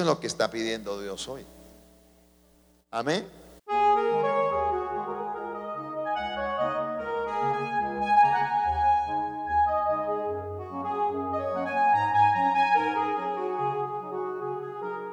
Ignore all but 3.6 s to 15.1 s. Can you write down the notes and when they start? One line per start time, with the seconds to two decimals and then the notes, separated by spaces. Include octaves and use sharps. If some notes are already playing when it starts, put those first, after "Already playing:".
3.69 D#2 G#4
3.96 A#4
4.10 D#3 G#3
4.24 C#5
4.51 D#2 G#4
4.72 F#4
4.92 D#3 G#3 G#4
5.07 A#4
5.13 G#4
5.34 C#2 A#4
5.54 D#5
5.75 C#3 A#3 D#4 D#5
5.96 D#5
6.05 G#5
6.16 C#2 F#5
6.37 C#5
6.57 C#3 A#3 D#4 D#5
6.98 C#2 A#4
7.27 G#4
7.40 C#3 A#3
7.53 G#5
7.80 C#2
8.01 G#5
8.16 G#5
8.23 C#3 A#3 A#5
8.33 F#5
8.42 G#5
8.64 D#2
9.04 C#3 G#3 D#4
9.46 D#2 G#5
9.67 D#5
9.87 C#3 G#3 D#4 D#5
10.08 G#4
10.28 F#2
10.56 F#4
10.70 F#3 A#3 C#4
10.84 G#4
11.11 F#2
11.33 D#5
11.39 C#5
11.51 F#3 A#3 C#4 F#5
11.65 G#5
11.93 G#2 A#5
12.14 G#5
12.35 F#3 C#4 A#5
12.55 G#5
12.75 G#2 A#4
12.96 G#4
13.17 F#3 C#4 G#4
13.37 F#4
13.58 C#3 G#4
13.85 G#4
13.99 F#3 D#4
14.12 F#4
14.40 C#3 G#4
14.61 G#4
14.81 F#3 D#4 A#4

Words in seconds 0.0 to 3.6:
lo que está pidiendo Dios hoy. Amén.